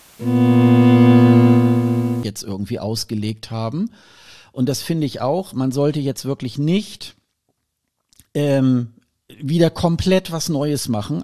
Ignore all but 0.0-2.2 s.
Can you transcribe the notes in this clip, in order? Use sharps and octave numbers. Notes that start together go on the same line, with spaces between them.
A#2 B3